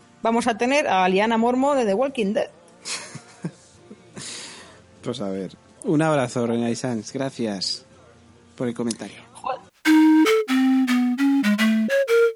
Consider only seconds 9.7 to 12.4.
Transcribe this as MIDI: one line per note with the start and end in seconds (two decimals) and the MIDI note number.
9.86 10.24 63
10.26 10.40 69
10.48 10.84 60
10.88 11.14 59
11.18 11.40 61
11.44 11.54 56
11.58 11.88 57
11.89 12.02 73
12.08 12.25 70